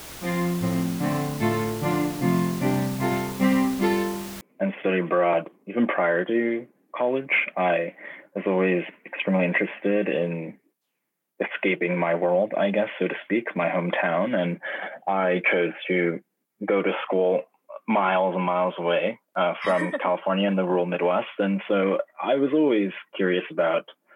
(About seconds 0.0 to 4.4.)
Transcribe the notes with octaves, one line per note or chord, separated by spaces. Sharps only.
F3 C4 F4
A2 F3 C4
D3 A3 C4
A2 A3 F4 A4
D3 F3 D4 F4
C3 F3 A3 F4
C3 G3 D4 G4
C3 G3 F4 A4
G3 C4 G4
G3 F4 A4